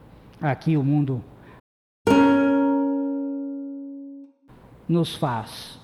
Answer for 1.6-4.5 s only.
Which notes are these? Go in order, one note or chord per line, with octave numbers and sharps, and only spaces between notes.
C#4 A#4